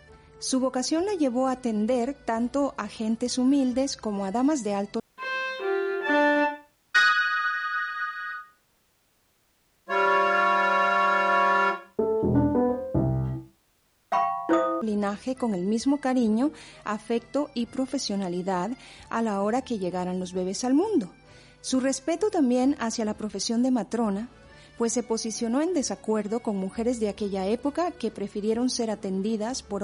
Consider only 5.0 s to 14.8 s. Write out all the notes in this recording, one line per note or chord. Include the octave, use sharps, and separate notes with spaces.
C5
F4 G4
D4 A5
D#6 F#6 G#6 A#6
G3 F4 C#5
A3
E1
D4
B3
C5
C2
F5 G5 B5 C#6
E4 C5 E5 D#6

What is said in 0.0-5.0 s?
Su vocación la llevó a atender tanto a gentes humildes como a damas de alto